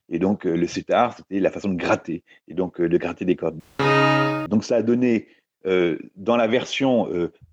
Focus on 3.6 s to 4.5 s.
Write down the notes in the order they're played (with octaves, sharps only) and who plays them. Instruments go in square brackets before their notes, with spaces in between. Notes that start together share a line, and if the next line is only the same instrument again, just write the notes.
[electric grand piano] C#3 [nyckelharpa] D#4